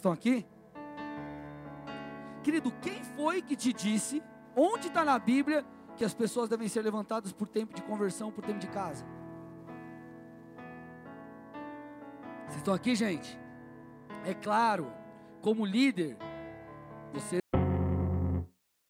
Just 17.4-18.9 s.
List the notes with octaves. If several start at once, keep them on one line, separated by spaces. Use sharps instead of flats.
F2 C#3 F#3 C4